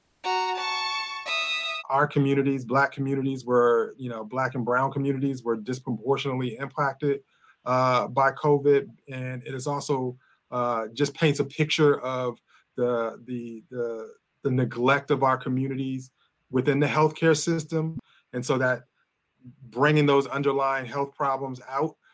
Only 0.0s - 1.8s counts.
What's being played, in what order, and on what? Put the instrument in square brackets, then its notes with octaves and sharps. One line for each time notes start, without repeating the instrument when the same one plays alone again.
[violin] F#4 A#5
A5 C#6
E5 D#6